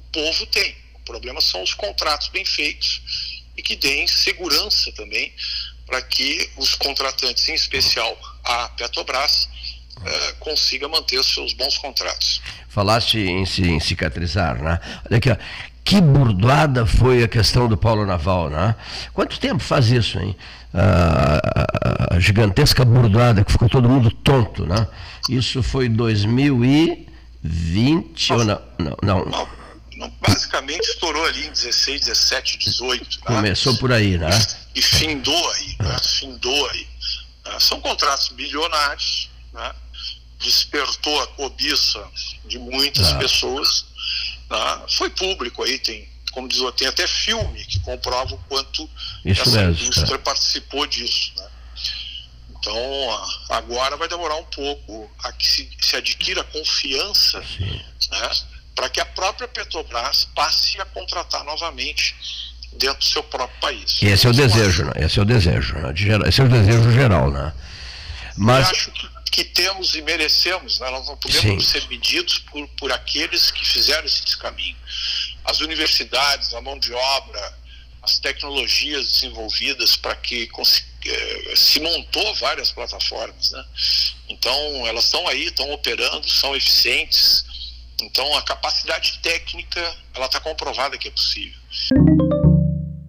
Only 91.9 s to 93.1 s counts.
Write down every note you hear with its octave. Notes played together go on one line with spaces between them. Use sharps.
C4
D#2 D3 F3 D4
D#4
C5
D5
D#2 D3 F3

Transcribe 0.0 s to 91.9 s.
povo tem. O problema são os contratos bem feitos e que deem segurança também para que os contratantes, em especial a Petrobras, eh, consiga manter os seus bons contratos. Falaste em, em cicatrizar, né? Olha aqui, ó. Que burdoada foi a questão do Paulo Naval, né? Quanto tempo faz isso, hein? A, a, a gigantesca burdoada que ficou todo mundo tonto, né? Isso foi 2020 ou não? Não, não. não, basicamente estourou ali em 16, 17, 18. Né? Começou por aí, né? E, e findou aí, né? findou aí. Né? São contratos bilionários, né? Despertou a cobiça de muitas ah. pessoas. Né? Foi público aí, tem, como diz tem até filme que comprova o quanto Isso essa mesmo, indústria participou disso. Né? Então, agora vai demorar um pouco a que se, se adquira confiança né, para que a própria Petrobras passe a contratar novamente dentro do seu próprio país. Esse é o desejo, né? Esse é o desejo, né? Esse é o desejo geral, né? Mas... Eu acho que que temos e merecemos, né? nós não podemos Sim. ser medidos por, por aqueles que fizeram esse caminho. As universidades, a mão de obra, as tecnologias desenvolvidas para que eh, se montou várias plataformas, né? Então elas estão aí, estão operando, são eficientes. Então a capacidade técnica ela está comprovada que é possível.